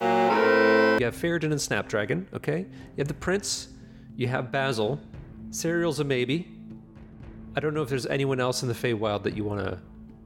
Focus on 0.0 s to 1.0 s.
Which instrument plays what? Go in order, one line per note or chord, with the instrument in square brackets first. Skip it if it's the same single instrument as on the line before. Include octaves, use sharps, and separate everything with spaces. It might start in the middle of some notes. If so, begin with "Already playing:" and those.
Already playing: [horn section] A#2 F#3 A#3
A2 A3 C4 A#4